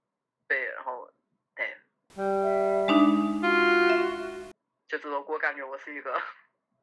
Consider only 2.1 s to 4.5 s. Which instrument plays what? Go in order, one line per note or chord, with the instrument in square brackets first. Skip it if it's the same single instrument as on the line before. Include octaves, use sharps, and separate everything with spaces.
[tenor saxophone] G3
[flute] E5
[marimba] G#3 D4 D#4
[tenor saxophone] F4 [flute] F#4
[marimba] E5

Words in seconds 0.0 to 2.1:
对，然后对，